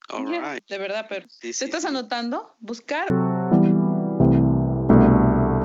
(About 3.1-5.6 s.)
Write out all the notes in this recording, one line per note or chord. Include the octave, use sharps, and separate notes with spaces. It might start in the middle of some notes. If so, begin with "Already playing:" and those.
Already playing: C3 F#3 C4 F#4 A4
E3 G3 B3
C2 C3 E3 A3 C4
C2 B2 A3 D4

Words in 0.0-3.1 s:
All Ya. right. De verdad, pero Sí, ¿te estás sí. anotando? Buscar